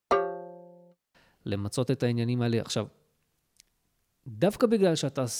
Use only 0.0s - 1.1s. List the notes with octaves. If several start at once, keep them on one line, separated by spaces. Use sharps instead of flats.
F3 G4 C#5